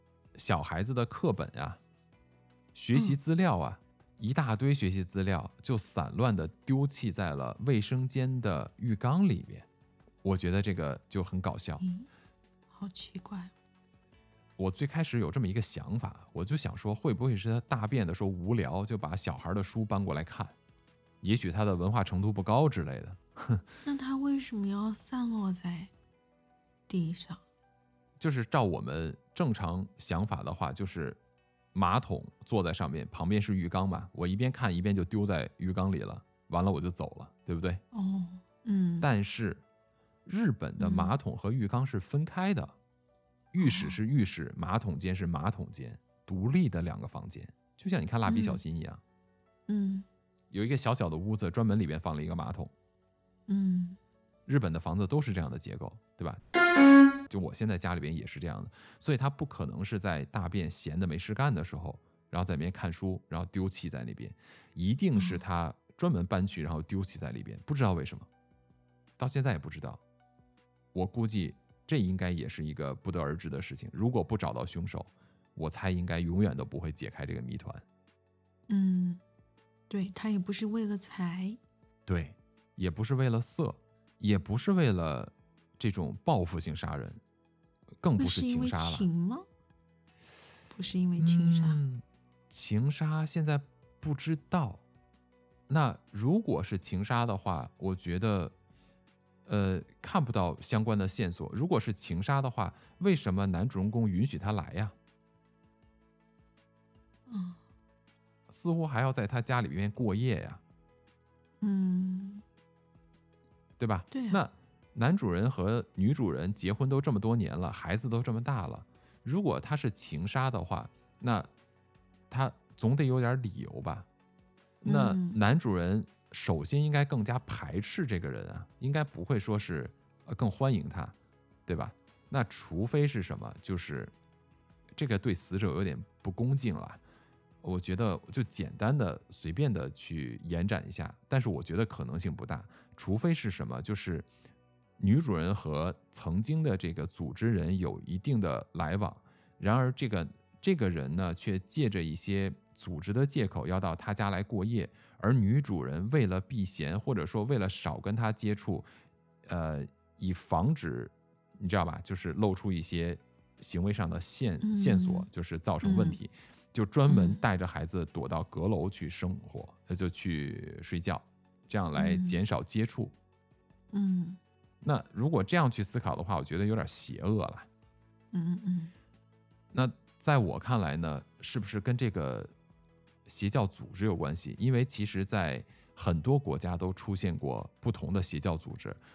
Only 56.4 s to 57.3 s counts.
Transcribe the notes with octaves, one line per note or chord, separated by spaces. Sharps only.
F4
C#4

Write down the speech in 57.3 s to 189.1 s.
就我现在家里边也是这样的，所以他不可能是在大便闲的没事干的时候，然后在那边看书，然后丢弃在那边，一定是他专门搬去，然后丢弃在里边，不知道为什么，到现在也不知道。我估计这应该也是一个不得而知的事情。如果不找到凶手，我猜应该永远都不会解开这个谜团。嗯，对他也不是为了财，对，也不是为了色，也不是为了这种报复性杀人，更不是情杀了。情吗？不是因为情杀，嗯，情杀现在不知道。那如果是情杀的话，我觉得，呃，看不到相关的线索。如果是情杀的话，为什么男主人公允许他来呀？嗯似乎还要在他家里面过夜呀，嗯对吧？对啊那男主人和女主人结婚都这么多年了，孩子都这么大了，如果他是情杀的话，那他总得有点理由吧？那嗯男主人首先应该更加排斥这个人啊，应该不会说是呃更欢迎他，对吧？那除非是什么，就是这个对死者有点不恭敬了。我觉得就简单的、随便的去延展一下，但是我觉得可能性不大，除非是什么，就是女主人和曾经的这个组织人有一定的来往，然而这个这个人呢，却借着一些组织的借口要到他家来过夜，而女主人为了避嫌，或者说为了少跟他接触，呃，以防止你知道吧，就是露出一些行为上的线嗯。线索，就是造成问题，就专门嗯带着孩子躲到阁楼去生活，呃就去睡觉，这样来嗯。减少接触。嗯。那如果这样去思考的话，我觉得有点邪恶了。嗯嗯嗯。那在我看来呢，是不是跟这个邪教组织有关系？因为其实，在很多国家都出现过不同的邪教组织，